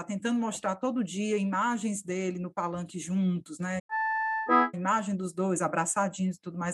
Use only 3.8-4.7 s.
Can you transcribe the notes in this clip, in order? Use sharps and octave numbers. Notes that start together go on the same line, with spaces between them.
A5
B3 E4 G#4